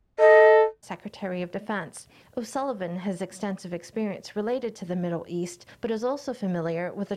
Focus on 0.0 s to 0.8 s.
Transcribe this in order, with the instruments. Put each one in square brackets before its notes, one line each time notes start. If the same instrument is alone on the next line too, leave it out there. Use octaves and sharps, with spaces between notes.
[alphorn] A4 [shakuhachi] D#5